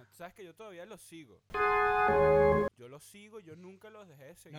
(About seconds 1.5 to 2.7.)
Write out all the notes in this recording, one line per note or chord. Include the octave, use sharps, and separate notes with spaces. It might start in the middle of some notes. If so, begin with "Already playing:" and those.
G#4 F#5 G#5 A5 C6 D#6
D#2 G#3 G#4 C#5 G#5 C6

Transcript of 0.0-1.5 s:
Tú sabes que yo todavía los sigo.